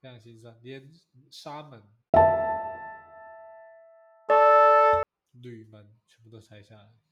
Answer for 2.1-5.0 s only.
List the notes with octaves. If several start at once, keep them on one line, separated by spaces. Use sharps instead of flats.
E5 A5
A4 D5